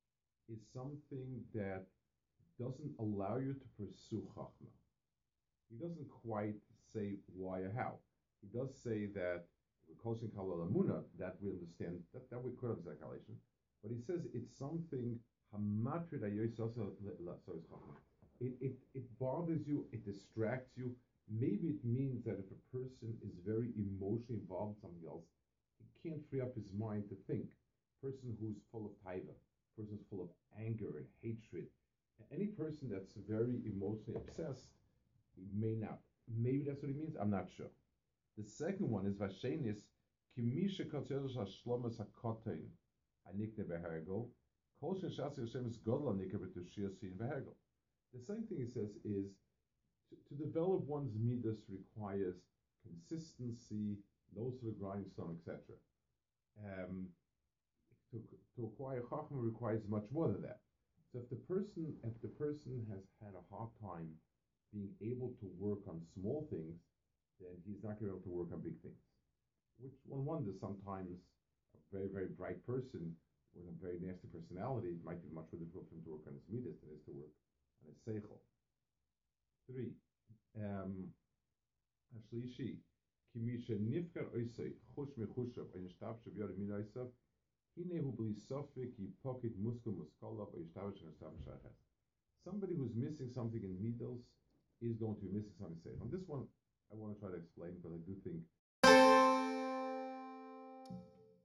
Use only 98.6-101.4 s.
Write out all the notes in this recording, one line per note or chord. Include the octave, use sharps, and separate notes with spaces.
C4 A4 C5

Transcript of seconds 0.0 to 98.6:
is something that doesn't allow you to pursue chachma. He doesn't quite say why or how. He does say that koshin kalalamuna that we understand that, that we could understand calculation, but he says it's something hamatrid it, it, it bothers you, it distracts you. Maybe it means that if a person is very emotionally involved in something else, he can't free up his mind to think. Person who's full of taiva, person who's full of anger and hatred, any person that's very emotionally obsessed, he may not. Maybe that's what he means. I'm not sure. The second one is Vashenis Kimisha Kotzedosh Hashlomas Hakotain Hanikne Behergel Kol Shashas Hashem is Godla Nikebetushia Sin Behergel. The same thing he says is to, to develop one's midas requires consistency, nose to the grindstone, etc. Um, to, to acquire chachma requires much more than that. So if the person if the person has had a hard time being able to work on small things, then he's not going to be able to work on big things. Which one wonders sometimes a very very bright person with a very nasty personality might be much more difficult for him to work on his midas than it is to work on his seichel. Three. Um, השלישי, כי מי שנבחר עושה חוש מחושב או נשתף שביור מן עושה Somebody who's missing something in midos is going to be missing something safe. On this one, I want to try to explain, but I do think